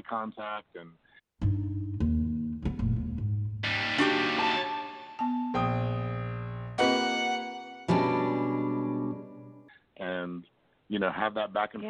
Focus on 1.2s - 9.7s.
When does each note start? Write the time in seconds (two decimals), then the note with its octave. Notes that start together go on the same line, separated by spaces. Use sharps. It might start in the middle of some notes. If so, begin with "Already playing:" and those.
1.41 G2 D#4
2.00 D#2
2.62 B3 C#4
2.79 F1 A#2
2.96 D#2 G#3
3.18 G#2
3.64 D#2 G3
3.98 D4 F#4 G4
4.39 A5
5.19 B3 A5
5.54 A#1 G5 D#6
6.78 A#3 C4 F4 G4 B4 D#5 F#5
7.88 B2 G3 G#3 C#4 D4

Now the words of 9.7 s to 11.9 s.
and you know have that back and Yeah.